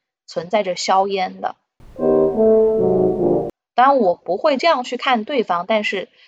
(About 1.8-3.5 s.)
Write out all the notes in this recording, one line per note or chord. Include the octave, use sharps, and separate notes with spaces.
D#3 B3 D#4 G4 C5 C#5
A3
G#2 C3 F#3
A#2 D3 F3 G3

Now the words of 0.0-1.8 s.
存在着硝烟的。